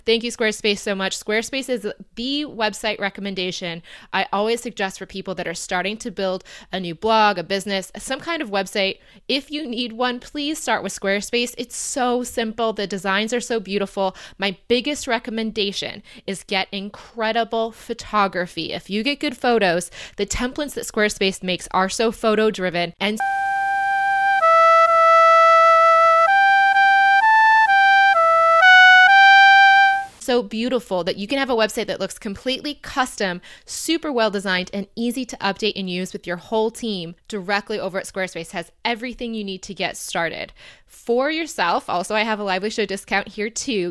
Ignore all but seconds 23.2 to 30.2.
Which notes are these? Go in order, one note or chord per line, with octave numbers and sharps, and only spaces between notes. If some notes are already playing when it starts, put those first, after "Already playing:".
Already playing: G5
E5
E5
G5
G5
A5
G5
E5
F#5
G5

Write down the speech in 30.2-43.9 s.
so beautiful that you can have a website that looks completely custom super well designed and easy to update and use with your whole team directly over at Squarespace has everything you need to get started. For yourself, also I have a Lively Show discount here too.